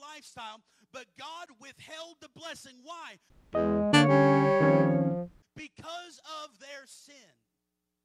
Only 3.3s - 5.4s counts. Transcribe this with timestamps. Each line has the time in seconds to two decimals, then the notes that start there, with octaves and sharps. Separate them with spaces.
3.55 E2 G#3 D#5
3.93 D3 A#3 D4 C#5
4.08 G3 C#4
4.61 D#3 F3 C4 C#4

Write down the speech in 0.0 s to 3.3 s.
lifestyle, but God withheld the blessing. Why?